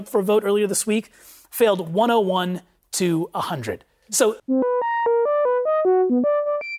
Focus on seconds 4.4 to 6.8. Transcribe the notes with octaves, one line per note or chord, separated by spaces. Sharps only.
C4
B4
A#5
A#4
D5
B4
D#5
F#4
B3
D5
D5
D7